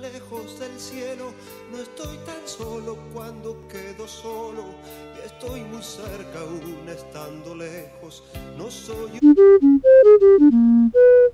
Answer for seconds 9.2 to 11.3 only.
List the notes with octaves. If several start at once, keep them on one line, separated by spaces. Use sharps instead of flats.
D4
G4
C#4
C5
G#4
G4
D4
A#3
B4